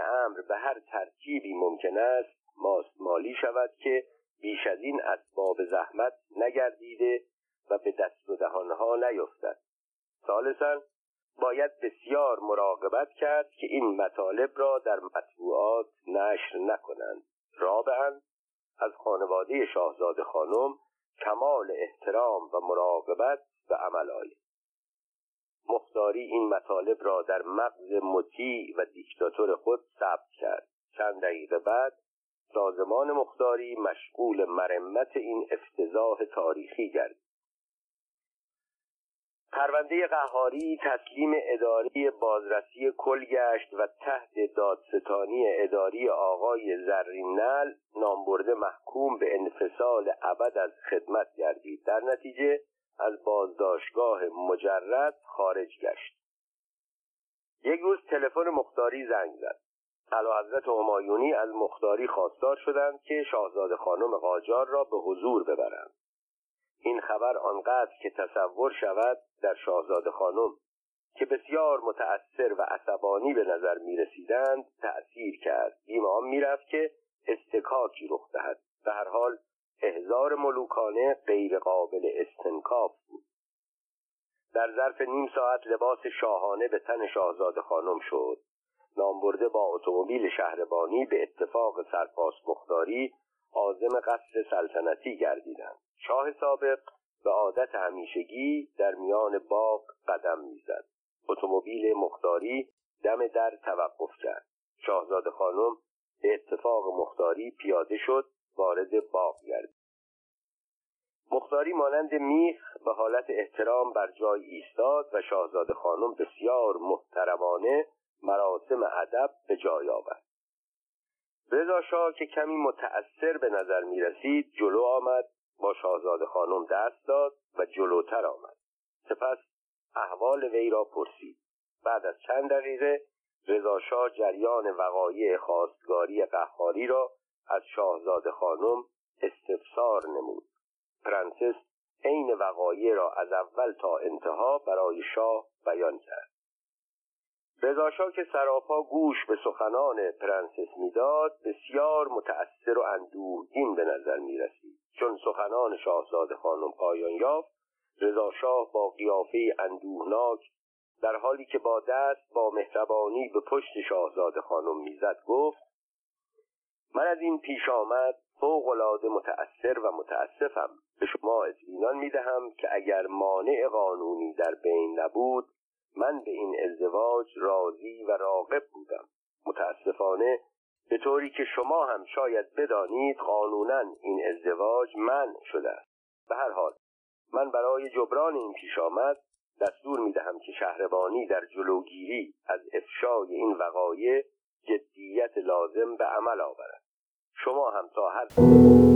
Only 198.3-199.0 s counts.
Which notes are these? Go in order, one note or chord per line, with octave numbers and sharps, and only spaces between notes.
E2 B2 B4
A4
G#4 B4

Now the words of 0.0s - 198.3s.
امر به هر ترکیبی ممکن است ماستمالی شود که بیش از این اسباب زحمت نگردیده و به دست و دهانها نیفتد. ثالثا باید بسیار مراقبت کرد که این مطالب را در مطبوعات نشر نکنند. رابعا از خانواده شاهزاده خانم کمال احترام و مراقبت به عمل آید. مختاری این مطالب را در مغز مطیع و دیکتاتور خود ثبت کرد. چند دقیقه بعد سازمان مختاری مشغول مرمت این افتضاح تاریخی گردید. پرونده قهاری تسلیم اداری بازرسی کل گشت و تحت دادستانی اداری آقای زرینل نامبرده محکوم به انفصال ابد از خدمت گردید. در نتیجه از بازداشتگاه مجرد خارج گشت. یک روز تلفن مختاری زنگ زد. علا حضرت همایونی از مختاری خواستار شدند که شاهزاده خانم قاجار را به حضور ببرند. این خبر آنقدر که تصور شود در شاهزاده خانم که بسیار متأثر و عصبانی به نظر می رسیدند تأثیر کرد. بیم آن می رفت که استکاکی رخ دهد. به هر حال احزار ملوکانه غیر قابل استنکاف بود. در ظرف نیم ساعت لباس شاهانه به تن شاهزاده خانم شد. نامبرده با اتومبیل شهربانی به اتفاق سرپاس مختاری عازم قصر سلطنتی گردیدند. شاه سابق به عادت همیشگی در میان باغ قدم می‌زد. اتومبیل مختاری دم در توقف کرد. شاهزاده خانم به اتفاق مختاری پیاده شد وارد باغ گردید. مختاری مانند میخ به حالت احترام بر جای ایستاد و شاهزاده خانم بسیار محترمانه مراسم ادب به جای آورد. رضا شاه که کمی متأثر به نظر می رسید جلو آمد با شاهزاده خانم دست داد و جلوتر آمد. سپس احوال وی را پرسید. بعد از چند دقیقه رضاشاه جریان وقایع خواستگاری قهاری را از شاهزاده خانم استفسار نمود. پرنسس عین وقایع را از اول تا انتها برای شاه بیان کرد. رضاشاه که سراپا گوش به سخنان پرنسس می‌داد بسیار متأثر و اندوهگین به نظر می رسید چون سخنان شاهزاده خانم پایان یافت رضاشاه با قیافه اندوهناک در حالی که با دست با مهربانی به پشت شاهزاده خانم می‌زد گفت من از این پیش آمد فوق العاده متأثر و متاسفم به شما اطمینان می‌دهم که اگر مانع قانونی در بین نبود من به این ازدواج راضی و راقب بودم. متاسفانه به طوری که شما هم شاید بدانید قانونا این ازدواج من شده است. به هر حال من برای جبران این پیش آمد دستور می دهم که شهربانی در جلوگیری از افشای این وقایع جدیت لازم به عمل آورد. شما هم تا هر